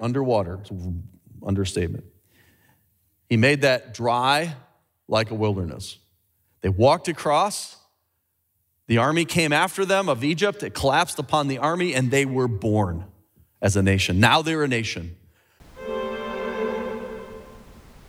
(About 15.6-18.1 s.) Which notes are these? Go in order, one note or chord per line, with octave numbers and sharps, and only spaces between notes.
G3 A3 A#3 A4 C5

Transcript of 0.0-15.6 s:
Underwater. Understatement. He made that dry like a wilderness. They walked across. The army came after them of Egypt. It collapsed upon the army, and they were born as a nation. Now they're a nation.